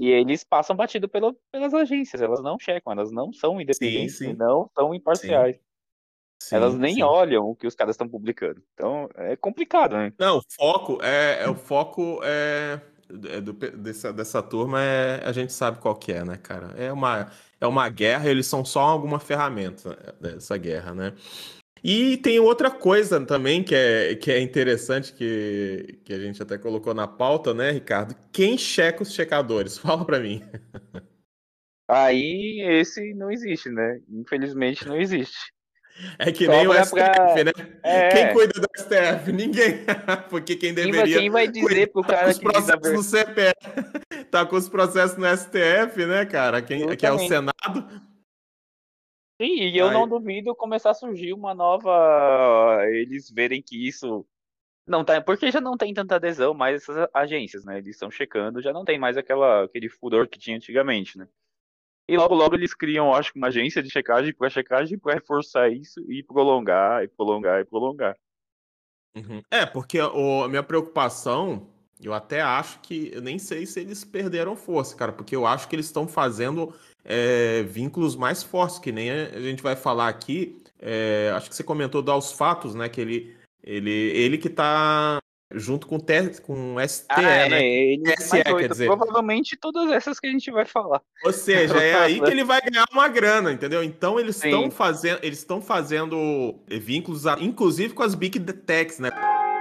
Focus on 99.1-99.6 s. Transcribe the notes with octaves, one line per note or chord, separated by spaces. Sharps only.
G5
G#4
C5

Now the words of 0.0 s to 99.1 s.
e eles passam batido pelo, pelas agências, elas não checam, elas não são independentes, sim, sim. não são imparciais. Elas nem olham o que os caras estão publicando. Então é complicado, né? Não, o foco é, é o foco é, é do, dessa, dessa turma é a gente sabe qual que é, né, cara? É uma é uma guerra, eles são só alguma ferramenta dessa guerra, né? E tem outra coisa também que é, que é interessante, que, que a gente até colocou na pauta, né, Ricardo? Quem checa os checadores? Fala para mim. Aí esse não existe, né? Infelizmente não existe. É que Só nem o STF, pra... né? É... Quem cuida do STF? Ninguém. Porque quem deveria. Quem vai dizer pro cara os processos no CPF. tá com os processos no STF, né, cara? Quem, que é o Senado Sim, e eu Aí... não duvido começar a surgir uma nova. Eles verem que isso não tá. Porque já não tem tanta adesão mais essas agências, né? Eles estão checando, já não tem mais aquela, aquele furor que tinha antigamente, né? E logo, logo eles criam, acho que, uma agência de checagem para checagem para reforçar isso e prolongar, e prolongar, e prolongar. Uhum. É, porque o, a minha preocupação eu até acho que. Eu nem sei se eles perderam força, cara, porque eu acho que eles estão fazendo é, vínculos mais fortes, que nem a gente vai falar aqui. É, acho que você comentou dos fatos, né? Que ele, ele, ele que tá junto com, te, com o STE, ah, é, né? Ele SE, quer dizer. Provavelmente todas essas que a gente vai falar. Ou seja, é aí que ele vai ganhar uma grana, entendeu? Então eles estão fazendo, eles estão fazendo vínculos, inclusive com as big techs, né?